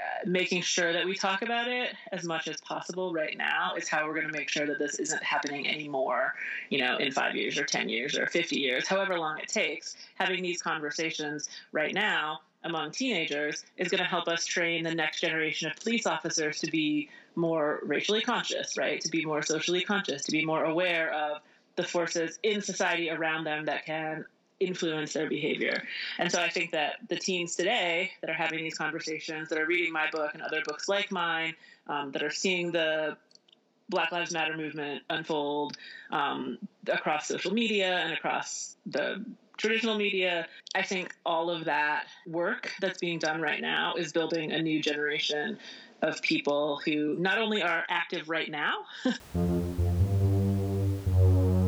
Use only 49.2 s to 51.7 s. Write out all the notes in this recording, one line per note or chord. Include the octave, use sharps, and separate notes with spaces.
F2
F2
F2
G2
G2
F#2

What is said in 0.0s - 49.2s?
making sure that we talk about it as much as possible right now is how we're going to make sure that this isn't happening anymore, you know, in five years or 10 years or 50 years, however long it takes, having these conversations right now among teenagers is going to help us train the next generation of police officers to be more racially conscious, right? To be more socially conscious, to be more aware of the forces in society around them that can influence their behavior. And so I think that the teens today that are having these conversations, that are reading my book and other books like mine, um, that are seeing the Black Lives Matter movement unfold um, across social media and across the traditional media. I think all of that work that's being done right now is building a new generation of people who not only are active right now,